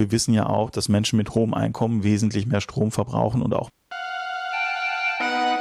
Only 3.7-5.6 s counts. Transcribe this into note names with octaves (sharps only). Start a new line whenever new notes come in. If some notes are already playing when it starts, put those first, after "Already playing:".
F5 F#5
G5 A5
B3 D#4 F#5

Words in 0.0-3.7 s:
Wir wissen ja auch, dass Menschen mit hohem Einkommen wesentlich mehr Strom verbrauchen und auch